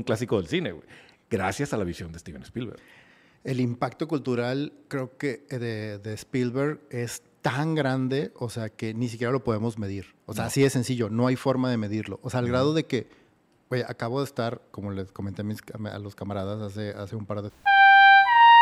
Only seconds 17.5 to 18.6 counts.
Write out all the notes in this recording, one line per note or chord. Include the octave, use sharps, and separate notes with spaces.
G5
A#5